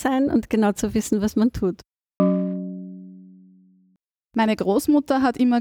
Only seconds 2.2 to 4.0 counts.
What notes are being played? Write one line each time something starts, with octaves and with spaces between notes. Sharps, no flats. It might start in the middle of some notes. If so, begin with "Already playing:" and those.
Already playing: F#3 C#4 F#4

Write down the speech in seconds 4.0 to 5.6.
Meine Großmutter hat immer